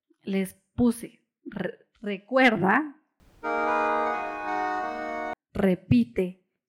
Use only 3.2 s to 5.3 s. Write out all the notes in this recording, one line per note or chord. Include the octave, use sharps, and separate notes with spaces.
A#3 D#4 G#4 A#4
B4
F#5
G#3 D#4 F#4 G#5
F#5
A#3 D#4 F#4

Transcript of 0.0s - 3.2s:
les puse recuerda,